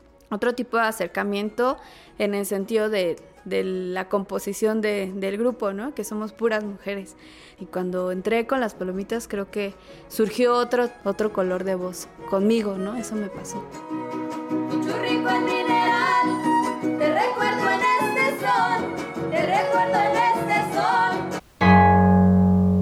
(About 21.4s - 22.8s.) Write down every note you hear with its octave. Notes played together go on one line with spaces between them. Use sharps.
F#1 C#5 G#5 C6 D#6 B6